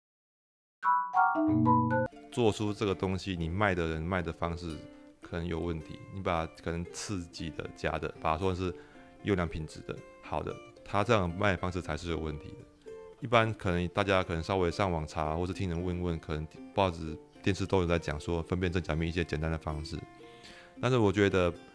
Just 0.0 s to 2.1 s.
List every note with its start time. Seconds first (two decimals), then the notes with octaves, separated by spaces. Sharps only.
0.83 B5 C#6 E6 F#6 G6
1.13 F#5 G5 A#5 C#6 D6 F6
1.35 D#4 E5
1.47 G2 B2 A3 A#3
1.65 B4 A5 B5 C6
1.91 C5 A5 F#6